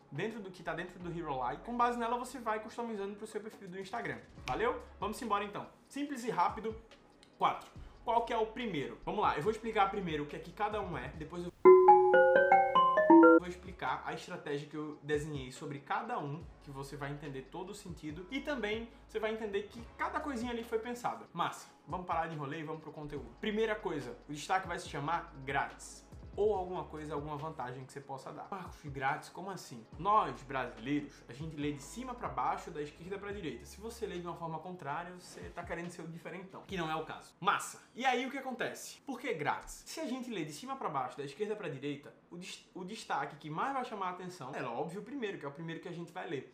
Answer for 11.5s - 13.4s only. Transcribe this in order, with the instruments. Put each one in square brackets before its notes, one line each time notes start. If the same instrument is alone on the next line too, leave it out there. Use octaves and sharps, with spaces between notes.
[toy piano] F#4
G#5
C5
C#5
G5
C6
D#5
E4
B4